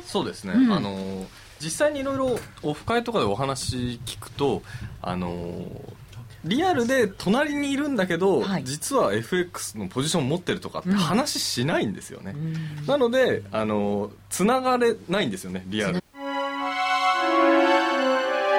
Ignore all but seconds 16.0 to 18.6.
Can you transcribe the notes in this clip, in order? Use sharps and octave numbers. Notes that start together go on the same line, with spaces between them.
C#4 B5
F#5 C6 C#6 E6
C#4 E4 F4 C#5
C#5 F#5 A5 E6 F#6 G6
C4 C5 F#6
G4 D5 G#5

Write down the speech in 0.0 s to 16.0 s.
そうですね、うん。あの実際にいろいろオフ会とかでお話聞くとあのリアルで隣にいるんだけど、はい。実は FX のポジション持ってるとかってうん。話しないんですよね、うん。なのであのつながれないんですよねリアルで。